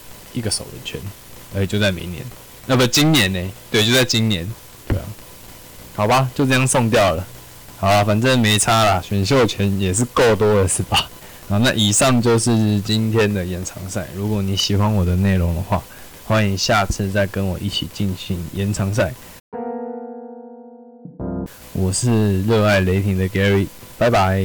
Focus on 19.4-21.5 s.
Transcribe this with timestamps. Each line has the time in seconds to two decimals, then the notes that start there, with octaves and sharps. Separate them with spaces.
19.53 A#3 B3 A4 A#4
21.20 C2 G2 F3